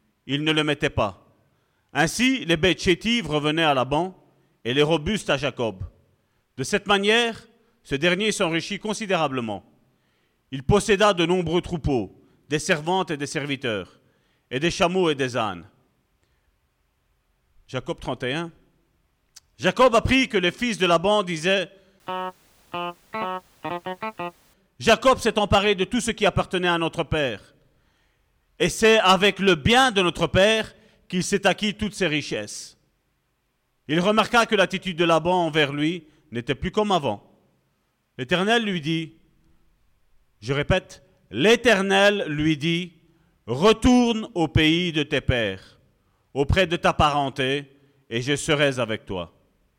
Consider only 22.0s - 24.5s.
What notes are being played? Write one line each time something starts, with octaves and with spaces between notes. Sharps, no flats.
F#3
F3
A3
F#3
D#3
F3
F#3
A3
F3